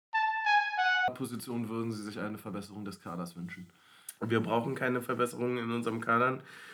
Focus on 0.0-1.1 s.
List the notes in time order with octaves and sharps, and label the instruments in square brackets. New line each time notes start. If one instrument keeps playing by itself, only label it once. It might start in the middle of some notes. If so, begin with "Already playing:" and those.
[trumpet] A5
G#5
F#5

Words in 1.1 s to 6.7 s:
Position würden Sie sich eine Verbesserung des Kaders wünschen? Wir brauchen keine Verbesserungen in unserem Kader,